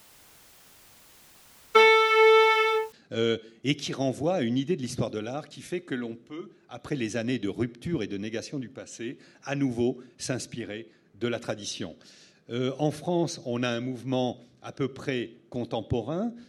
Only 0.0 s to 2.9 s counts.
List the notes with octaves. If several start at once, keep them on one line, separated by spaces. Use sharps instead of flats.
A4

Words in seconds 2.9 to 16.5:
euh, et qui renvoie à une idée de l'histoire de l'art qui fait que l'on peut, après les années de rupture et de négation du passé, à nouveau s'inspirer de la tradition. Euh, en France, on a un mouvement à peu près contemporain